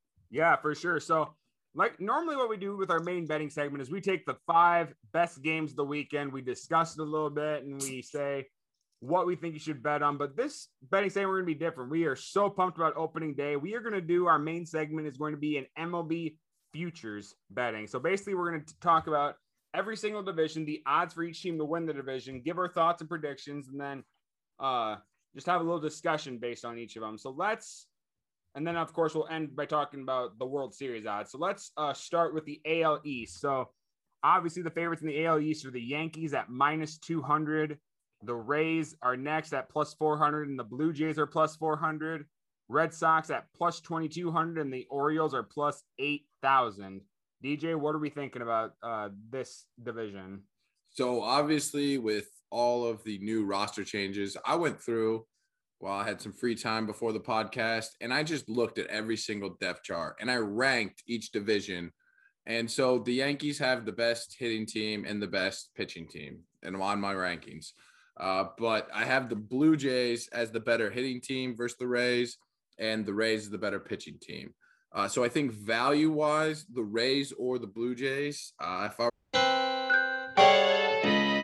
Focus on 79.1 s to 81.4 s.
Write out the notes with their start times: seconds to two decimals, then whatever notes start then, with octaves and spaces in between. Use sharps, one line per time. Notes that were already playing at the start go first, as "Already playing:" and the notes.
79.34 C4 B4
79.90 F#6 G6
80.37 G3 G#4 A4 C#5 D#5 F#5 G5 C#6
80.71 A4
81.04 C#2 D#5 B5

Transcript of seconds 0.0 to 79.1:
Yeah, for sure. So like normally what we do with our main betting segment is we take the five best games of the weekend, we discuss it a little bit, and we say what we think you should bet on. But this betting segment, we're going to be different. We are so pumped about opening day. We are going to do our main segment is going to be an MLB futures betting. So basically, we're going to talk about every single division, the odds for each team to win the division, give our thoughts and predictions, and then uh, just have a little discussion based on each of them. So let's, and then of course, we'll end by talking about the World Series odds. So let's uh, start with the AL East. So obviously, the favorites in the AL East are the Yankees at minus 200. The Rays are next at plus 400, and the Blue Jays are plus 400. Red Sox at plus 2200, and the Orioles are plus 8,000. DJ, what are we thinking about uh, this division? So, obviously, with all of the new roster changes, I went through while I had some free time before the podcast, and I just looked at every single depth chart and I ranked each division. And so the Yankees have the best hitting team and the best pitching team, and on my rankings. Uh, but I have the Blue Jays as the better hitting team versus the Rays, and the Rays is the better pitching team. Uh, so I think value wise, the Rays or the Blue Jays, uh, if I